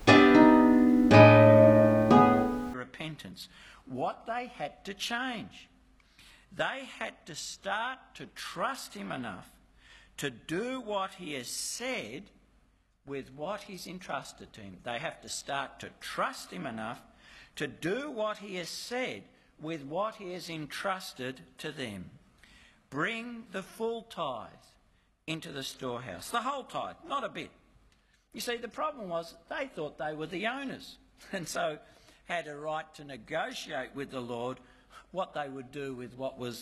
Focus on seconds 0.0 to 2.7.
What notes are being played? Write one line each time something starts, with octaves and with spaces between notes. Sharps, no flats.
B3 D4 G4 E5 G#5
D#4
A2 G#3 D4 D#4 B5
B3 G#4